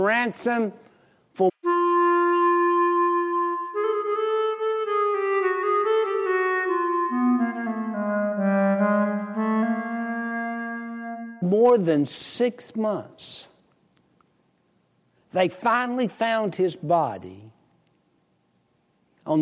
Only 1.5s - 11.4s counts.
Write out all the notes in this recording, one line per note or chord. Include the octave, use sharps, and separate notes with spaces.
F4
G#4
A4
G#4
G#4
A4
A4
G#4
G4
F#4
G#4
A4
G4
F#4
F4
B3
A#3
A#3
A3
G#3
G3
G#3
A3
A#3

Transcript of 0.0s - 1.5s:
ransom for